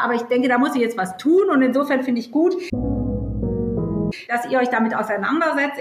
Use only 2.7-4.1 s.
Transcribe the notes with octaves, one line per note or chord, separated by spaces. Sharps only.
A#1 G#2 B3
C#4
G#3 B3
F#3 A#3
E3 G#3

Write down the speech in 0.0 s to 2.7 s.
Aber ich denke, da muss ich jetzt was tun. Und insofern finde ich gut,